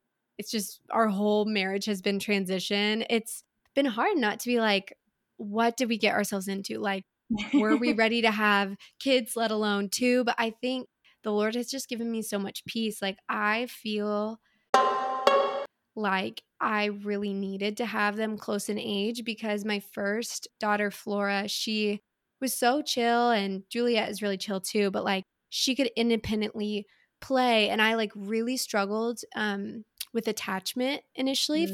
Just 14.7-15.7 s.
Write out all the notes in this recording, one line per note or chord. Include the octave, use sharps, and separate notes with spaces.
C4
C#5